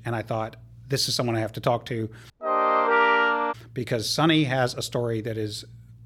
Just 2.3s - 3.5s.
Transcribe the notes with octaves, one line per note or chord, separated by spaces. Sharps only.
A#3 D4 G4 C5 D#5
G4 A#4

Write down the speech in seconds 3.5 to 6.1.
because Sonny has a story that is